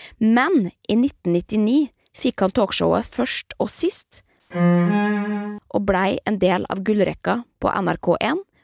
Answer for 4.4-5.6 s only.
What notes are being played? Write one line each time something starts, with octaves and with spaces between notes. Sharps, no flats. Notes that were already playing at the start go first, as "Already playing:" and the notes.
F3
G#3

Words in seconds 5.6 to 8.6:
og blei en del av gullrekka på NRK1,